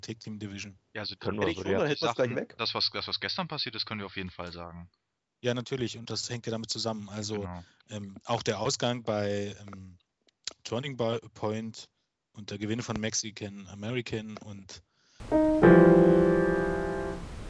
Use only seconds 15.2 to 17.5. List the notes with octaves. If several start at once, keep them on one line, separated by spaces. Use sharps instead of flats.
D#4
E3 F3 G3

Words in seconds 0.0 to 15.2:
Take Team Division. Ja, also Können wir Hätte ich so, schon, ja. wir es gleich Sachen- weg. Das was, das, was gestern passiert ist, können wir auf jeden Fall sagen. Ja, natürlich, und das hängt ja damit zusammen. Also Genau. ähm, auch der Ausgang bei ähm, Turning Point und der Gewinn von Mexican American und